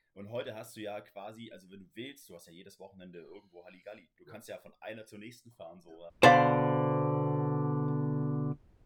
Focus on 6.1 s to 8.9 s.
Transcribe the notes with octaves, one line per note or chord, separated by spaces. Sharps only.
B2 D3 C5 D5 F5 F#5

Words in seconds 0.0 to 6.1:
Und heute hast du ja quasi, also wenn du willst, du hast ja jedes Wochenende irgendwo Halligalli. Du kannst ja von einer zur nächsten fahren, so.